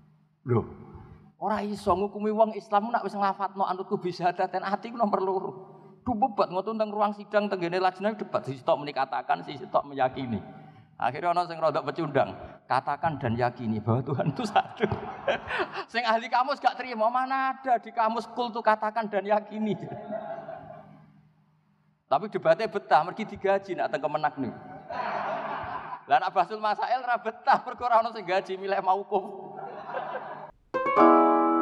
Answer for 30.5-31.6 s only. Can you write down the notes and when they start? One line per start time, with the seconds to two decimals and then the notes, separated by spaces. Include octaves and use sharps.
30.74 C5
30.86 C#5
30.96 G#3 B3 E4 D5